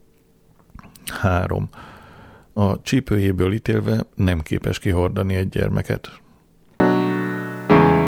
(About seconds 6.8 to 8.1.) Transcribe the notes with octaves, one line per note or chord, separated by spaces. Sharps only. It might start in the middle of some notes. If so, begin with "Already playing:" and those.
Already playing: B2 F#3 A3 D4
E2 C#3 E3 G#3